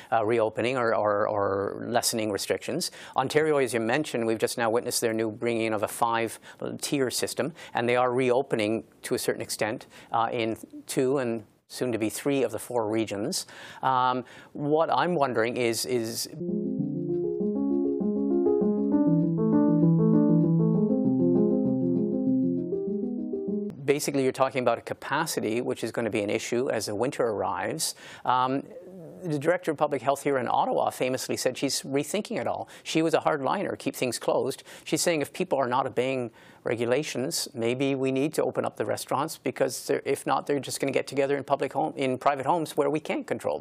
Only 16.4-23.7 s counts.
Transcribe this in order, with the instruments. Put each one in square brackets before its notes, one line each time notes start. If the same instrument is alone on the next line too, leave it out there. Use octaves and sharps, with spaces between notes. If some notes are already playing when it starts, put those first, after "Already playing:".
Already playing: [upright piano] F3
G#3
C4
D3
F3
F4
G#4
G#3
C#4
F4
G#4
G#3
C#4
F4
G#4
G#3
C#4
D4
E3
E3
A3
D4
E3
E3
A3
D4
E3
E3
A3
G#3
C4
C3
F3
G#3
C4
C3
F3
G#3
C4
C3
F3
D#4
G4
G#3
B3
D#4
G4
G#3